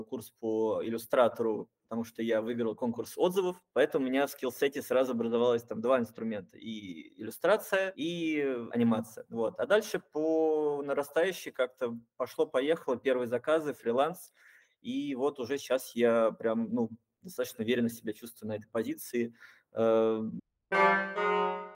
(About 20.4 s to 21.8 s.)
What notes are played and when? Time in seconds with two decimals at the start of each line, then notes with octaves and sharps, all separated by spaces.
20.72 F3 G3
21.16 F#3 G#3